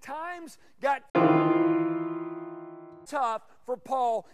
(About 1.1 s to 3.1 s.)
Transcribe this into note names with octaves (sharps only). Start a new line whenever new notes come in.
D#3 E3 F4